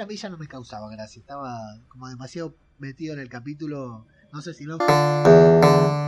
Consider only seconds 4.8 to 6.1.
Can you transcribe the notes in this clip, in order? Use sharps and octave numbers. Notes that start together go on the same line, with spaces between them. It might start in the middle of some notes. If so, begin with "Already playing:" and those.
Already playing: D4 F4
D3
E2
D3